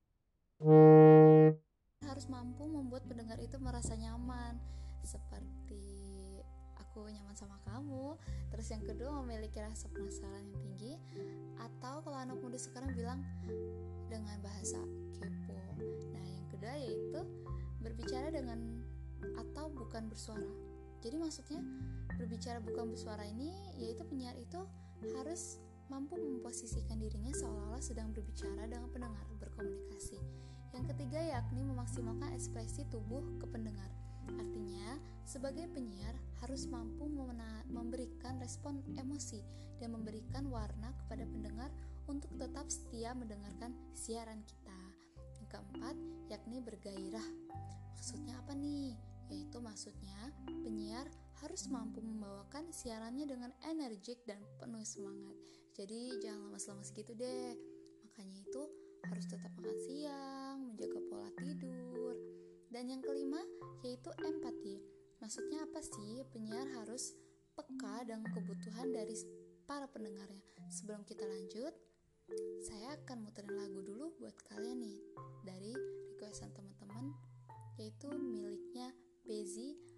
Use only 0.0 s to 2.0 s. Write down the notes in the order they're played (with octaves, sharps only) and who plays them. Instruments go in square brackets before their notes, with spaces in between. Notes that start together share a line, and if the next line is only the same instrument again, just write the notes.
[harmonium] D#3